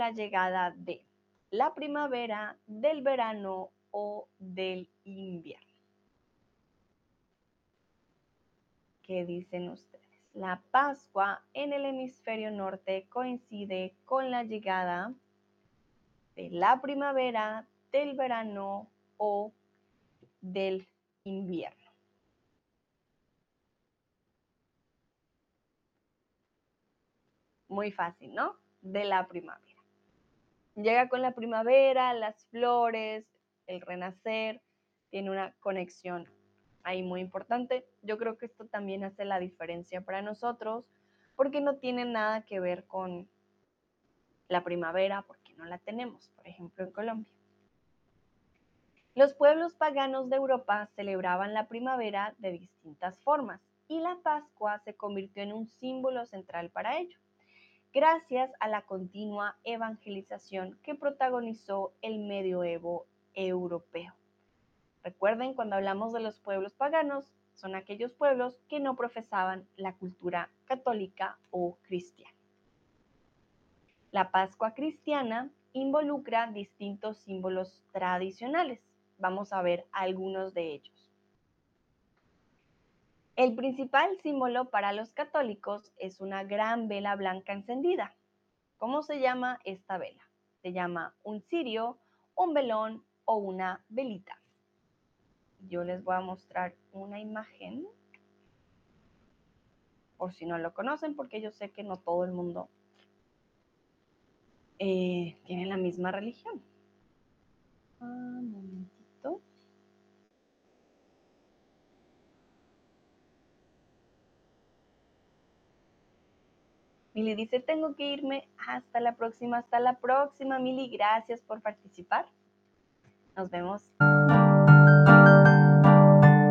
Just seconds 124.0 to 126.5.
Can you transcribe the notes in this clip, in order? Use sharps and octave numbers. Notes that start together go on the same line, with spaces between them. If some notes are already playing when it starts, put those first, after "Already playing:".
Already playing: D3 G3 A#3 D4 F6
G3 A#3 D4
D3 F6
G6
G3 A#3 D4 F6
G6
D3 G6
G3 A#3 D4
D3 A6